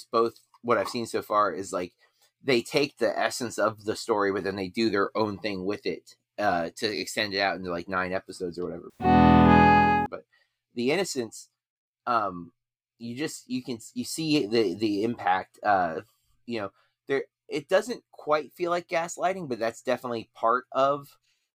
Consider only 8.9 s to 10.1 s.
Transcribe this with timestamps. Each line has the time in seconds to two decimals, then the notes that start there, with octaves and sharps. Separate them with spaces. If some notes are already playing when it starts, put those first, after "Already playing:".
9.02 E2 B2 G#3 B3 D4 F#4
9.49 G#4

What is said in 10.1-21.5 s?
But the Innocents, um, you just you can you see the the impact. Uh, you know, there it doesn't quite feel like gaslighting, but that's definitely part of